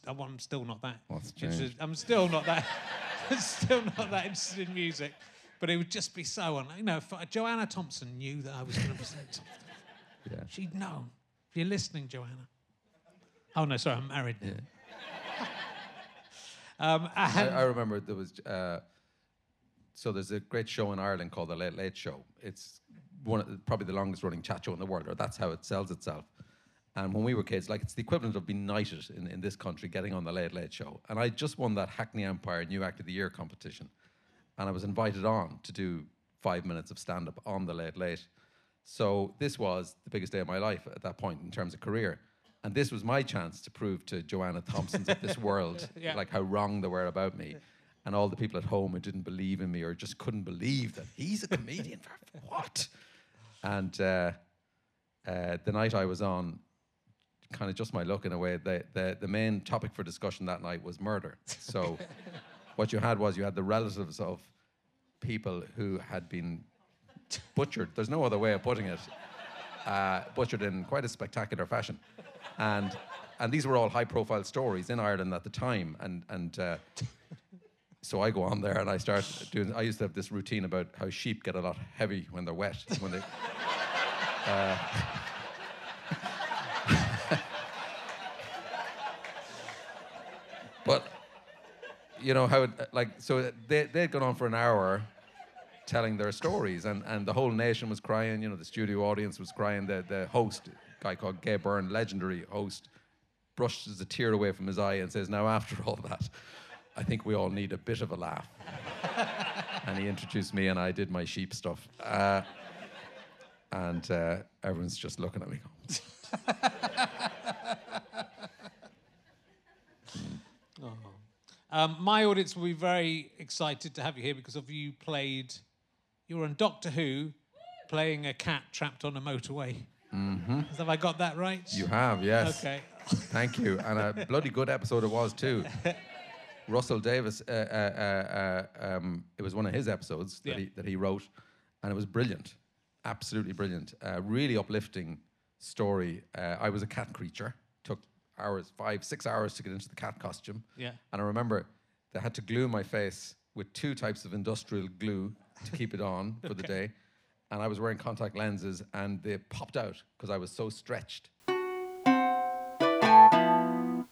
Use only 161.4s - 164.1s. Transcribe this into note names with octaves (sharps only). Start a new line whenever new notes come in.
F#4
C4 F#5
E4 B4 D5
A2 A3 A4 B4 G5 G#5
F3 B3 E4